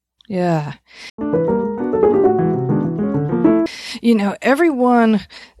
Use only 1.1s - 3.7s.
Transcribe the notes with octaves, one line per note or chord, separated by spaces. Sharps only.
A3 D4
E3 B4
G3 A#3 A#4
G#3
B3 D4 F#4
F#3 A4
G#4
A#3 D4 F4 G4
A2 F#4
E3 G#3
C3
D#3 G#3 B3 D4
E3
G#3 C#4
D3
F3 A#3
A3 E4